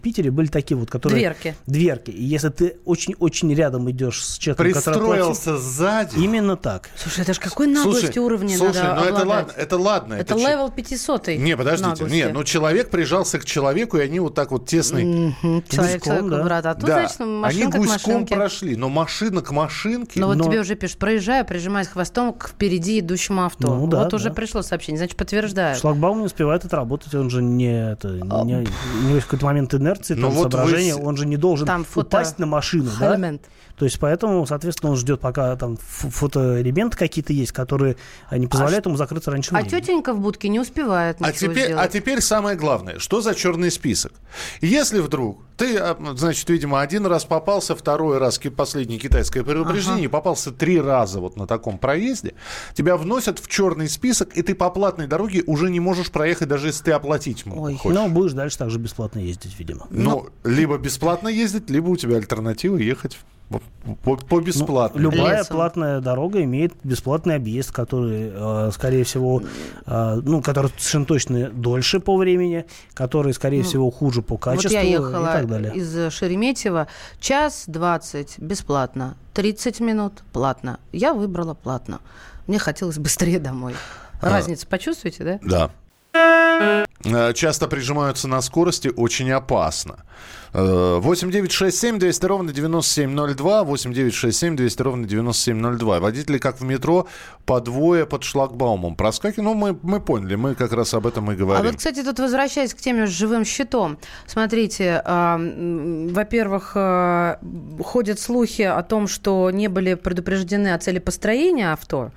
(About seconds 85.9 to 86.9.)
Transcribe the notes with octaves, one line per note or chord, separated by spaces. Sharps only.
E4
G#3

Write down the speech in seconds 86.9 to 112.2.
Э, часто прижимаются на скорости, очень опасно. 8 9 6 7 200 ровно 9702. 8 9 6 7 200 ровно 9702. Водители, как в метро, по двое под шлагбаумом проскакивают. Ну, мы, мы поняли, мы как раз об этом и говорим. А вот, кстати, тут возвращаясь к теме с живым щитом. Смотрите, э, во-первых, э, ходят слухи о том, что не были предупреждены о цели построения авто.